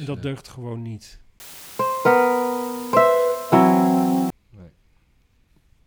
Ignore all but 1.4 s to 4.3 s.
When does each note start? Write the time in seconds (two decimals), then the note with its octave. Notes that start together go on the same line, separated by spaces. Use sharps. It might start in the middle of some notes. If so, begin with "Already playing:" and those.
1.79 C5
2.05 B3 A#4 B4
2.93 B4 C5 E5
3.52 E3 F#3 C4 E4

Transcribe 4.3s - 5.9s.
Nee.